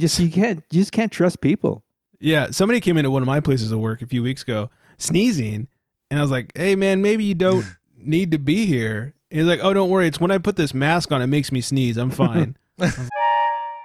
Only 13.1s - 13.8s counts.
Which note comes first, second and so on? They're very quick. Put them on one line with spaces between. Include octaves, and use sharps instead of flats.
G#5 D5 A#5